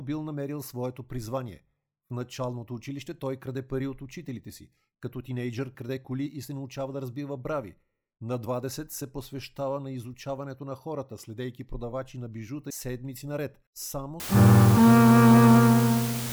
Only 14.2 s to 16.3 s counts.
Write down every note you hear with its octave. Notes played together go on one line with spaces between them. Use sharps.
G2 A#2
B2 A#3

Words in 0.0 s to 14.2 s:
бил намерил своето призвание. В началното училище той краде пари от учителите си. Като тинейджър краде коли и се научава да разбива брави. На 20 се посвещава на изучаването на хората, следейки продавачи на бижута седмици наред, само